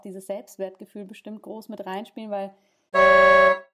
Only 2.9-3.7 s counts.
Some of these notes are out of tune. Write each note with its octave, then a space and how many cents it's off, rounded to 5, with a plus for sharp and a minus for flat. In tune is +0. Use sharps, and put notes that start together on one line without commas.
G3 -30 C#5 +0 E5 +0